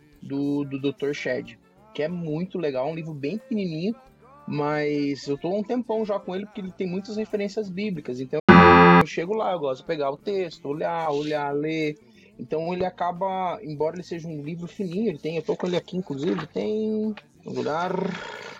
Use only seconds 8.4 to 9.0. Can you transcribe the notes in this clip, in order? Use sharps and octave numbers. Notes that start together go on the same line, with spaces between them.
F2